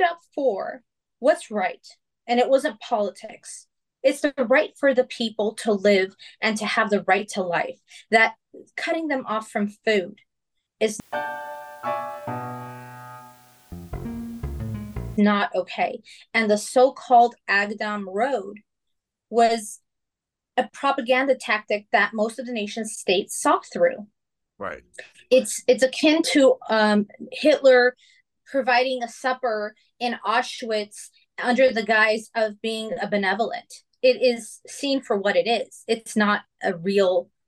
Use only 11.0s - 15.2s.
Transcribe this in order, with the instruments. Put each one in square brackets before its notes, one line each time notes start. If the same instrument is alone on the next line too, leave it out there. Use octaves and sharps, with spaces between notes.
[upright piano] D5 F#5 A5 G6
D5 E5 G#5 C#6 E6
B2
[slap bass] F2
F1
A#3
C#2
A2
G#3
A#1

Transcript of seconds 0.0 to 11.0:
up for what's right. And it wasn't politics. It's the right for the people to live and to have the right to life. That cutting them off from food is